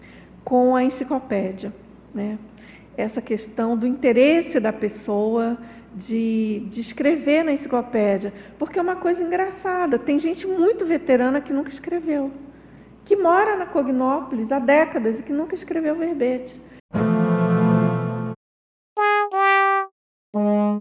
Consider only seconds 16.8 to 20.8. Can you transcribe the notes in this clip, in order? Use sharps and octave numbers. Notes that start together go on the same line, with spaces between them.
B2 E3 F3 A3
G#4
G4
G#3